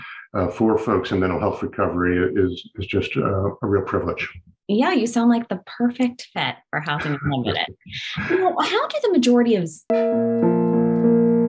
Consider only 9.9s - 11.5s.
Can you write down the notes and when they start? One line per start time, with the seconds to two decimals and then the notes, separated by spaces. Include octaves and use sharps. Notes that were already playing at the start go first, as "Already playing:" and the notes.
Already playing: A#3 E5
10.12 A#2
10.42 F3
10.73 A#2
11.04 A#3